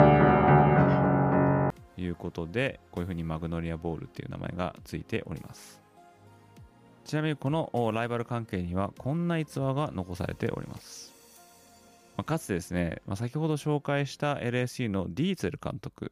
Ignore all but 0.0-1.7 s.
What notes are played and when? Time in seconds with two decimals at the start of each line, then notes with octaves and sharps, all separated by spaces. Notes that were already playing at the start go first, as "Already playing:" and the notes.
Already playing: E1 D2 G3 D4
0.20 E1
0.48 D2
0.76 F#1
1.03 F#1
1.32 F#1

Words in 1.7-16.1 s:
いうことで、こういうふうにマグノリアボールっていう名前がついております。ちなみにこのライバル関係にはこんな逸話が残されております。まあ、かつてですね、まあ、先ほど紹介した LSU のディーツェル監督、